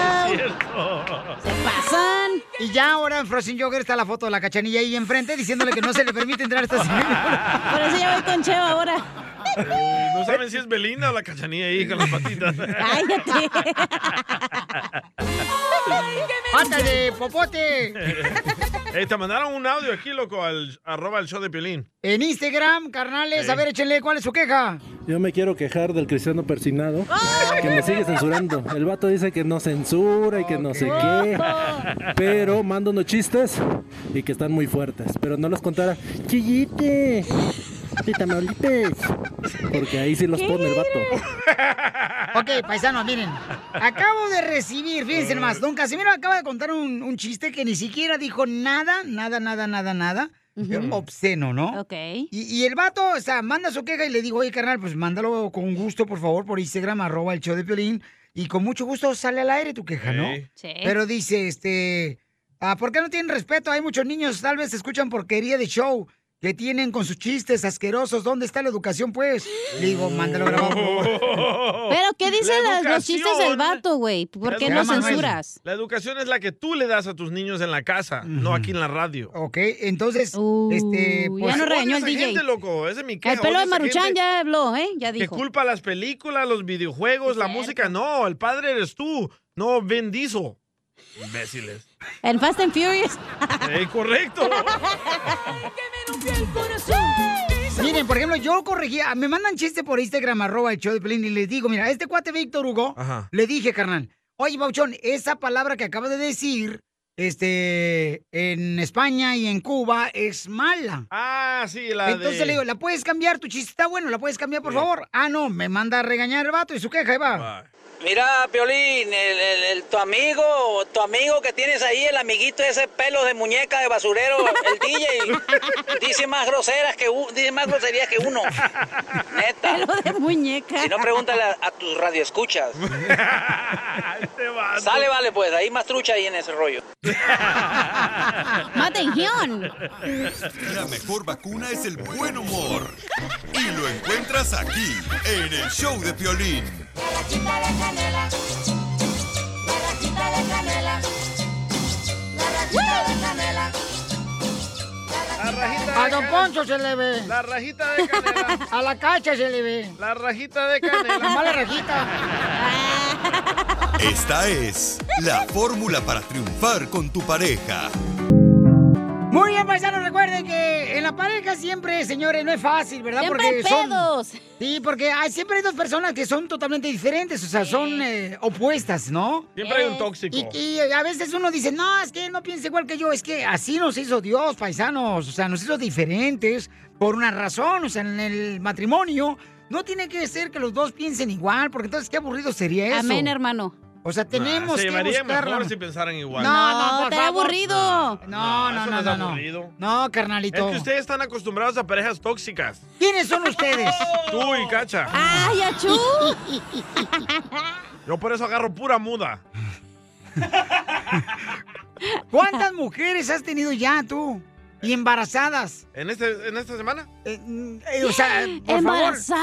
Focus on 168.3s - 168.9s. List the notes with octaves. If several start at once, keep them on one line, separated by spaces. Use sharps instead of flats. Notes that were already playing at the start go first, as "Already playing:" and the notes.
Already playing: F2 C3 D#3 G#3 C4
F2 C3 D#3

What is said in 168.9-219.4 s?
Muy bien, paisanos, recuerden que en la pareja siempre, señores, no es fácil, ¿verdad? Siempre hay son- pedos. Sí, porque hay, siempre hay dos personas que son totalmente diferentes, o sea, son eh, opuestas, ¿no? Siempre hay un tóxico. Y, y a veces uno dice, no, es que él no piensa igual que yo, es que así nos hizo Dios, paisanos, o sea, nos hizo diferentes por una razón, o sea, en el matrimonio no tiene que ser que los dos piensen igual, porque entonces qué aburrido sería eso. Amén, hermano. O sea, tenemos Ah, se que llevaría buscar la- mejor si pensaran igual. No, no, No, te aburrido. No. No, no, eso no, no, no. No, Es carnalito. que ustedes están acostumbrados a parejas tóxicas. ¿Quiénes son ustedes? Tú y Cacha. ¡Ay, achú! Yo por eso agarro pura muda. ¿Cuántas mujeres has tenido ya tú? Y embarazadas. ¿En, este, en esta semana? Eh, o sea, por ¿Embarazada?